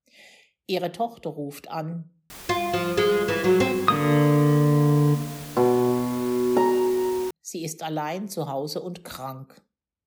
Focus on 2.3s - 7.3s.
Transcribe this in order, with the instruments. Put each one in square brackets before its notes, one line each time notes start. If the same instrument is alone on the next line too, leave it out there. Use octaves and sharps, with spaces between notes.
[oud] F4
F3
G#3
E3
F#3
C4
[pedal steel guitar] D3 A#3 D#6
[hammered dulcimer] B2
A#5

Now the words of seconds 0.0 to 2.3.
Ihre Tochter ruft an.